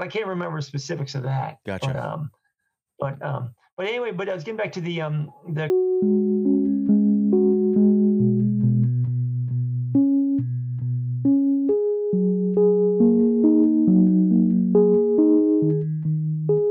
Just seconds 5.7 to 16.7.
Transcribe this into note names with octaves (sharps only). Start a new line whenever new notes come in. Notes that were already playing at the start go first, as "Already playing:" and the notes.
Already playing: F#4
G#3
C#4
G#3
F#4
G#3
B2
B2
B2
B2
C#4
B2
B2
C#4
G#4
F#3
G#4
A#3
D#4
F#3
A#3
G#4
D#4
D#3
D#3
G#4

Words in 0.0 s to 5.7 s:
I can't remember specifics of that. Gotcha. But, um, but, um, but anyway, but I was getting back to the um, the